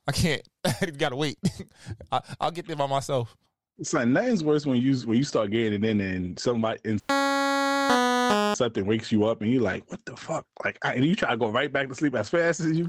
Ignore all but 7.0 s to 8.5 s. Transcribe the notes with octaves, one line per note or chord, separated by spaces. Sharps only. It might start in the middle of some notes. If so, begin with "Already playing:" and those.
C#4
B3
G#3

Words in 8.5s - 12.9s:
something wakes you up and you're like, what the fuck? Like, I, and you try to go right back to sleep as fast as you